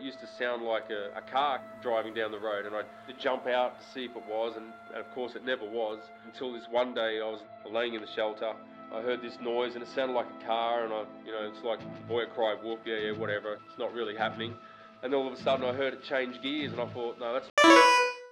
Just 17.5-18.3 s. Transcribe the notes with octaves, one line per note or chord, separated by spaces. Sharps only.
D5
E4
C#5
B4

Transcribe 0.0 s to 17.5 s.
used to sound like a, a car driving down the road and I'd jump out to see if it was and, and of course it never was until this one day I was laying in the shelter I heard this noise and it sounded like a car, and I, you know, it's like boy cried wolf, yeah, yeah, whatever. It's not really happening. And all of a sudden I heard it change gears, and I thought, no, that's